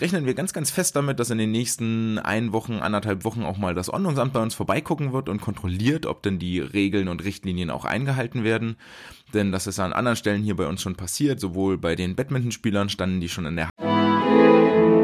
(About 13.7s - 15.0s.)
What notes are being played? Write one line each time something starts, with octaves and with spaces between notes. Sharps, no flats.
G#2 E3 B3 E4
E3 A3 C4 G#4 B4
F2 E3 A3